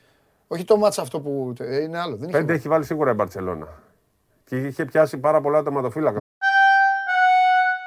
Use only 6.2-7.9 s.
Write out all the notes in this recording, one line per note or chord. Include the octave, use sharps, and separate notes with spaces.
G5
F#5